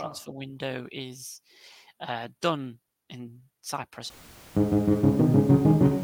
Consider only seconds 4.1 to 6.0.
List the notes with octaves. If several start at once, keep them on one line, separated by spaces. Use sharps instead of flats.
G#2
G#2
G#2
G#2 C#3
B2 D#3
G#2 C#3
C#3 F#3
D#3 G#3
C#3 F#3